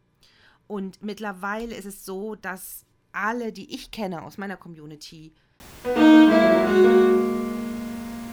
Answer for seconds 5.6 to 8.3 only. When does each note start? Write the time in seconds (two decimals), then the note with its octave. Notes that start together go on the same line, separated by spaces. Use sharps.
5.85 B3
5.96 A#3 D#4
6.14 A#3
6.27 G#3
6.31 A#3 E4
6.43 F#3
6.55 F#3
6.66 G#3 F#4
6.84 A#3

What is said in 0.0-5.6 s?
Und mittlerweile ist es so, dass alle, die ich kenne aus meiner Community,